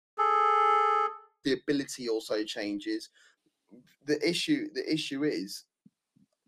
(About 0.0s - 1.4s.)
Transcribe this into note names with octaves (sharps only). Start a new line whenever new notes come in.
G#4 A4